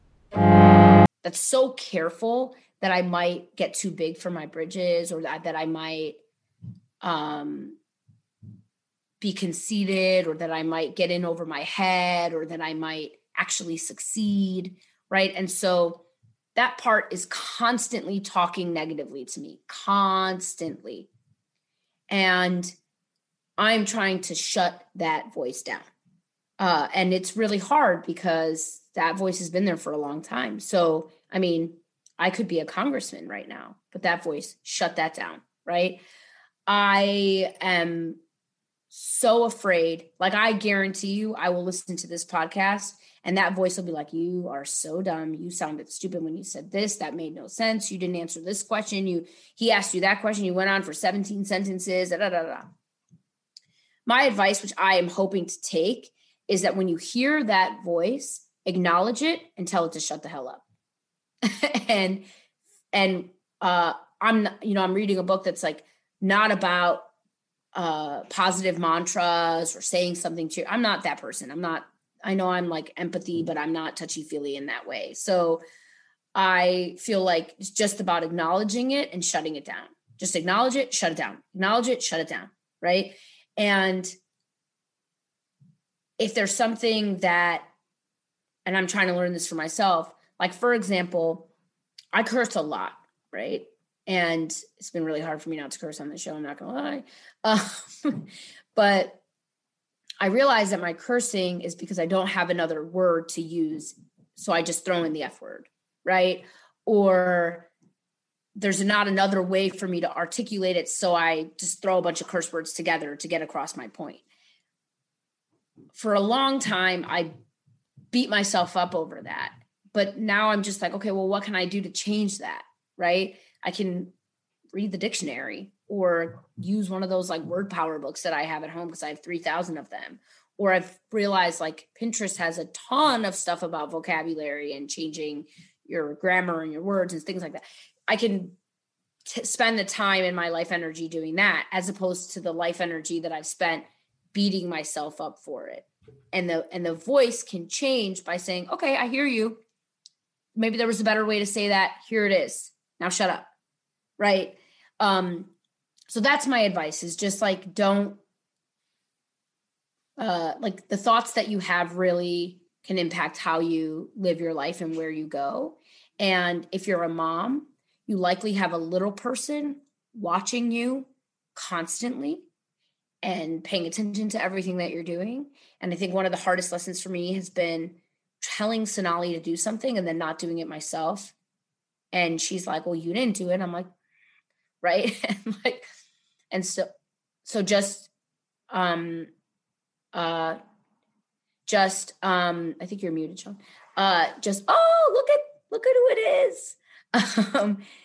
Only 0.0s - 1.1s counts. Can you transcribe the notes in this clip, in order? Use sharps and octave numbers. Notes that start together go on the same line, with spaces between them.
G2 F3 G#3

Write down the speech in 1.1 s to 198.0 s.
that's so careful that I might get too big for my bridges or that, that I might um, be conceited or that I might get in over my head or that I might actually succeed. Right. And so that part is constantly talking negatively to me, constantly. And I'm trying to shut that voice down. Uh, and it's really hard because that voice has been there for a long time. So, I mean, I could be a congressman right now, but that voice, shut that down, right? I am so afraid. Like, I guarantee you, I will listen to this podcast and that voice will be like, You are so dumb. You sounded stupid when you said this. That made no sense. You didn't answer this question. You he asked you that question. You went on for 17 sentences. Da, da, da, My advice, which I am hoping to take, is that when you hear that voice, acknowledge it and tell it to shut the hell up. and and uh I'm you know, I'm reading a book that's like not about uh positive mantras or saying something to you. I'm not that person. I'm not I know I'm like empathy, but I'm not touchy feely in that way. So I feel like it's just about acknowledging it and shutting it down. Just acknowledge it, shut it down. Acknowledge it, shut it down. Right. And if there's something that, and I'm trying to learn this for myself, like for example, I curse a lot, right? And it's been really hard for me not to curse on the show. I'm not gonna lie, um, but I realize that my cursing is because I don't have another word to use. So I just throw in the F word, right? Or there's not another way for me to articulate it. So I just throw a bunch of curse words together to get across my point. For a long time, I beat myself up over that. But now I'm just like, okay, well, what can I do to change that? Right? I can read the dictionary or use one of those like word power books that I have at home because I have 3,000 of them. Or I've realized like Pinterest has a ton of stuff about vocabulary and changing your grammar and your words and things like that. I can t- spend the time in my life energy doing that as opposed to the life energy that I've spent beating myself up for it. And the and the voice can change by saying, "Okay, I hear you. Maybe there was a better way to say that. Here it is. Now shut up." Right? Um so that's my advice is just like don't uh like the thoughts that you have really can impact how you live your life and where you go. And if you're a mom you likely have a little person watching you constantly and paying attention to everything that you're doing. And i think one of the hardest lessons for me has been telling sonali to do something and then not doing it myself. And she's like well you didn't do it. I'm like right. And like and so so just um uh just um i think you're muted sean. Uh just oh look at look at who it is. Um